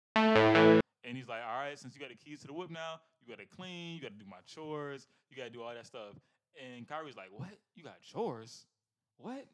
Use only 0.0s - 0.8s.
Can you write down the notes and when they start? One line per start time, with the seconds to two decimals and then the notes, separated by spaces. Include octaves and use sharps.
0.16 A3
0.36 A2
0.55 E3